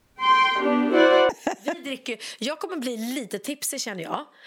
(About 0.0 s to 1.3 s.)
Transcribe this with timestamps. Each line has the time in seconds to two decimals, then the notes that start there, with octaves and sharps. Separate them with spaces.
0.21 G5 C6
0.61 B3 D4 G4
0.91 E4 F#4 C5 D5 F#5